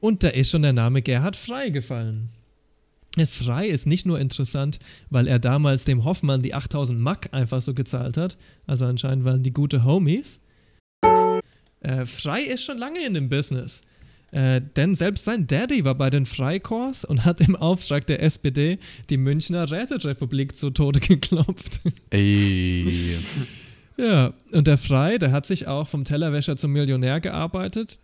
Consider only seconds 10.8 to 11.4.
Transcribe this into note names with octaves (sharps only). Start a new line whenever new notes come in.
F#3 A4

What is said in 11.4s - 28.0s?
Äh, Frey ist schon lange in dem Business. Äh, denn selbst sein Daddy war bei den Freikorps und hat im Auftrag der SPD die Münchner Räterepublik zu Tode geklopft. ey. ja, und der Frei, der hat sich auch vom Tellerwäscher zum Millionär gearbeitet.